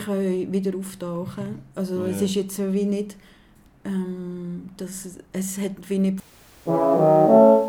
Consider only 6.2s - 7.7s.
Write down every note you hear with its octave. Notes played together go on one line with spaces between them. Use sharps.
C#3 E3
D#3 F#3
A3 C#4